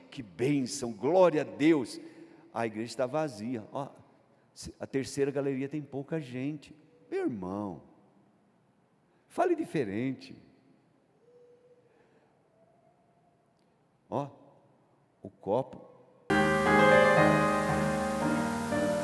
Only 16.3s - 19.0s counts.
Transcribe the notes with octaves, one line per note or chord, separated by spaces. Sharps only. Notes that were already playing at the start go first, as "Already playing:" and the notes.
Already playing: D#2 D#3 G#3 G4
D#2 D#3 G#3 G#4
C5
D5
D5
D#2 D#3 G#3 D#5
D#2 D#3 G#3
G2 D#3 A#3 D4
G2 D#3 A#3 D4 D5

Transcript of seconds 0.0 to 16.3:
Que bênção, glória a Deus. A igreja está vazia. Ó, a terceira galeria tem pouca gente. Meu irmão, fale diferente. Ó, o copo